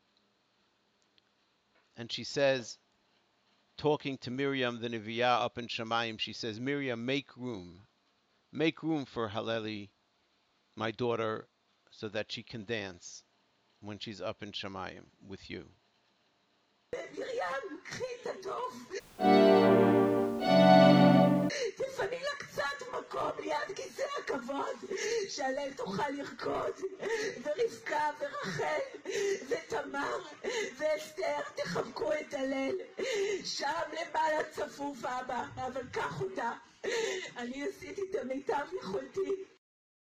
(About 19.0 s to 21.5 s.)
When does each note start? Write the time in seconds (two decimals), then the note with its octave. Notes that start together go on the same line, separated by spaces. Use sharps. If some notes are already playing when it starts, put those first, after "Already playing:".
19.21 A#2 G3 A#3 D4 F4 E5 F#5
20.42 C#3 F#3 B3 D4 E5 F#5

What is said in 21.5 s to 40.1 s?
תפני לה קצת מקום ליד כיסא הכבוד, שעליהם תוכל לרקוד. ורבקה ורחל ותמר ואסתר תחבקו את הלל. שם למעלה צפוף אבא, אבל קח אותה. אני עשיתי את המיטב יכולתי.